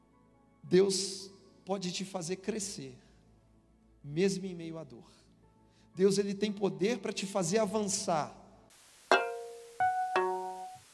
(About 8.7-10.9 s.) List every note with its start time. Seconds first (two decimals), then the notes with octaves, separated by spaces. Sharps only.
9.11 A#4 C5 F5
9.80 F#5
10.16 F#3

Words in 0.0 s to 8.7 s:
Deus pode te fazer crescer, mesmo em meio à dor. Deus ele tem poder para te fazer avançar